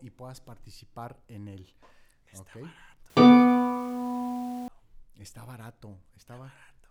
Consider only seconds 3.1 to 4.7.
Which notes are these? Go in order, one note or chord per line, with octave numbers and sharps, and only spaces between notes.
B3 D6